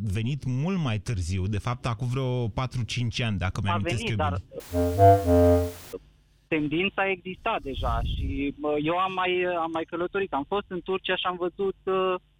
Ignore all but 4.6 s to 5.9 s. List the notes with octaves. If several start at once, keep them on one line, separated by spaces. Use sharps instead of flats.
F2
G2
F2